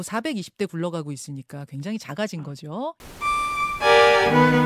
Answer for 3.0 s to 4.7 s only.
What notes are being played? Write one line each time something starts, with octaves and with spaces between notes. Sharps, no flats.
D6
G4 A#4 D5 F#5 G#5
D#3 B3 B4